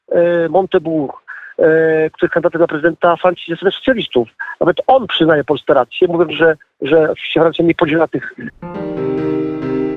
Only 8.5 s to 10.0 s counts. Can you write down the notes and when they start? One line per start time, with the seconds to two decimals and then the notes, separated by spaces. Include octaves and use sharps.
8.62 F3
8.74 D#3 G3
8.97 C3 D#3
9.17 C3 D#3
9.62 C3 D#3